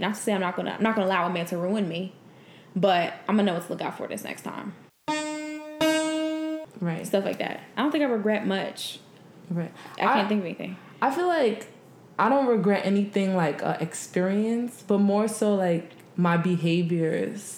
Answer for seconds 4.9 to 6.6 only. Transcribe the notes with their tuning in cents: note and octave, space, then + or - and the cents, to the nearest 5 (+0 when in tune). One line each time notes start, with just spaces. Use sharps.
D#4 -40
D#4 +20